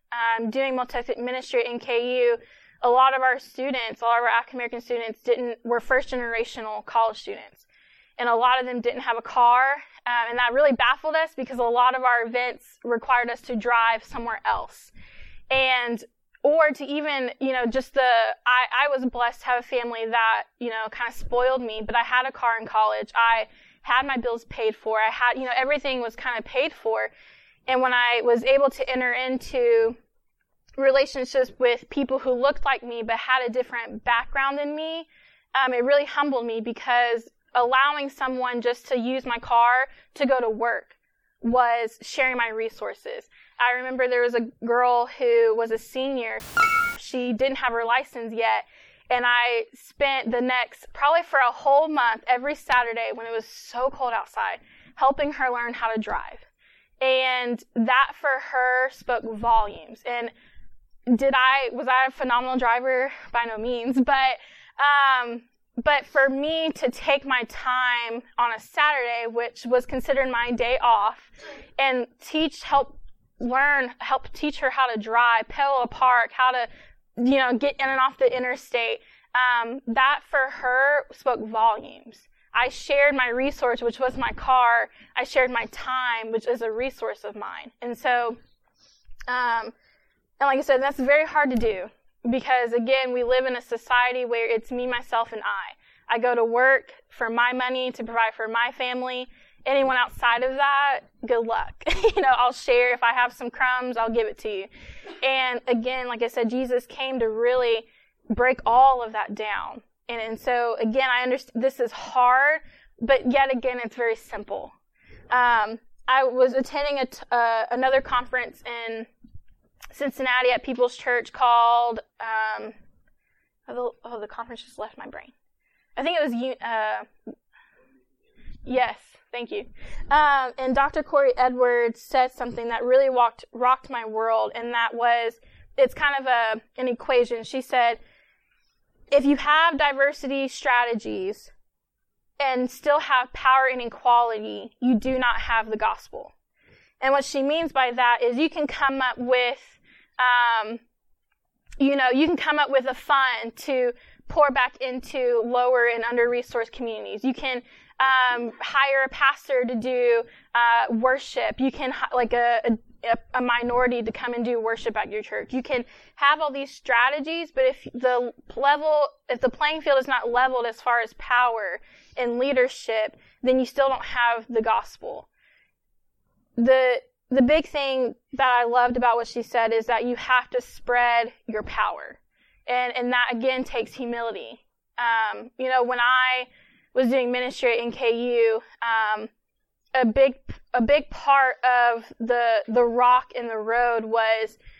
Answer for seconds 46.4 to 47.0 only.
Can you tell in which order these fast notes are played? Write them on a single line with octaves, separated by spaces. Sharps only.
F6 E6 C#7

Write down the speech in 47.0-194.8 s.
She didn't have her license yet and I spent the next, probably for a whole month, every Saturday when it was so cold outside, helping her learn how to drive. And that for her spoke volumes. And did I, was I a phenomenal driver? By no means, but, um, but for me to take my time on a Saturday, which was considered my day off, and teach, help learn, help teach her how to drive, pedal a park, how to you know, get in and off the interstate, um, that for her spoke volumes. I shared my resource, which was my car. I shared my time, which is a resource of mine. And so, um, and like I said, that's very hard to do because again, we live in a society where it's me, myself, and I. I go to work for my money to provide for my family. Anyone outside of that, good luck. you know, I'll share. If I have some crumbs, I'll give it to you. And again, like I said, Jesus came to really break all of that down. And, and so again, I understand this is hard, but yet again, it's very simple. Um, I was attending uh, another conference in Cincinnati at People's Church called, um, oh the, oh, the conference just left my brain. I think it was, uh, yes, thank you. Um, and Dr. Korie Edwards said something that really walked, rocked my world, and that was, it's kind of a, an equation. She said, if you have diversity strategies and still have power inequality, you do not have the gospel. And what she means by that is you can come up with, um, you know, you can come up with a fund to pour back into lower and under-resourced communities. You can um, hire a pastor to do uh, worship. You can like a, a, a minority to come and do worship at your church. You can have all these strategies, but if the level, if the playing field is not leveled as far as power and leadership, then you still don't have the gospel. The the big thing that I loved about what she said is that you have to spread your power. And, and that again takes humility. Um, you know, when I was doing ministry at NKU, um, a big, a big part of the, the rock in the road was